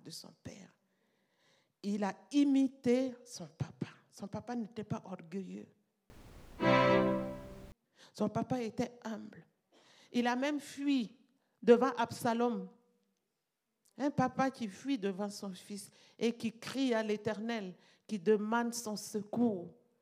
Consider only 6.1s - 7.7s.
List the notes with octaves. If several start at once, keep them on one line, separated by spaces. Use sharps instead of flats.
C3 G3 C4 E4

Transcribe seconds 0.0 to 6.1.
de son père. Il a imité son papa. Son papa n'était pas orgueilleux.